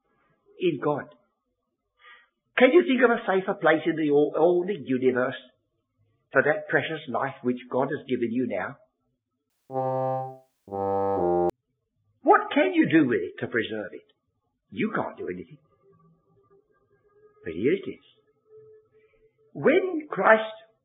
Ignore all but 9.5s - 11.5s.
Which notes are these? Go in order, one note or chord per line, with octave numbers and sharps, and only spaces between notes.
C3
G2
F2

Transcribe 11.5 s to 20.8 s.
What can you do with it to preserve it? You can't do anything. But here it is. When Christ,